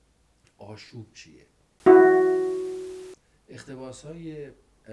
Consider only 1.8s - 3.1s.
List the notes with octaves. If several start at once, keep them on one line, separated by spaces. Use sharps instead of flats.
E4 F#4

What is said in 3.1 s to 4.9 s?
اختباس های